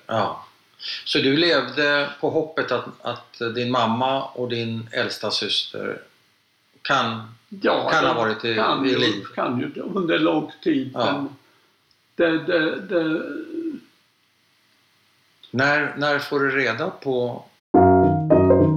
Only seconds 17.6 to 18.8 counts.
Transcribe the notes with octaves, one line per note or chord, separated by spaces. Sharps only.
F#2 F5
D#3
F#2 D#5
C5
D#3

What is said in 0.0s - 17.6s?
Ja. Så du levde på hoppet att, att din mamma och din äldsta syster kan... Ja, Kan ha varit i- kan i ju, liv. Kan ju under lång tid. Ja. Det, det, det, När, när får du reda på